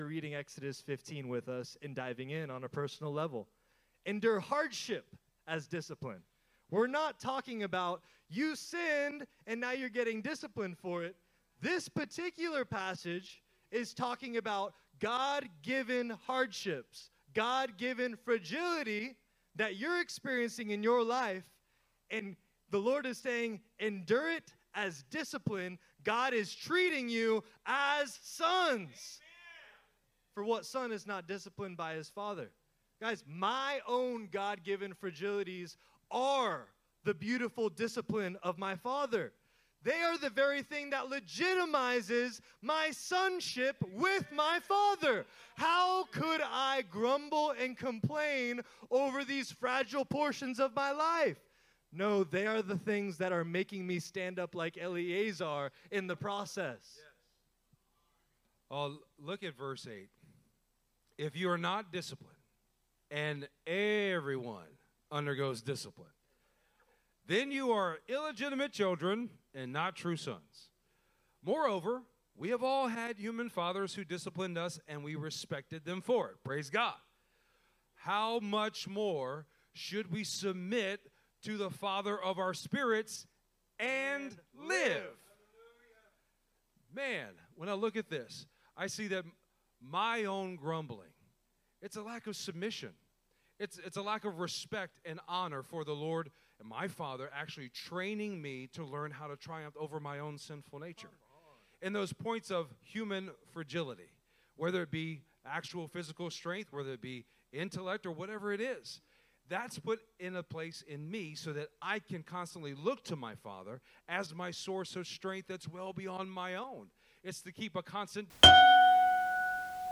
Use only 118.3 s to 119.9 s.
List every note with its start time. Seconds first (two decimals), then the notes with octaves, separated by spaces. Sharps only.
118.43 F#5 G7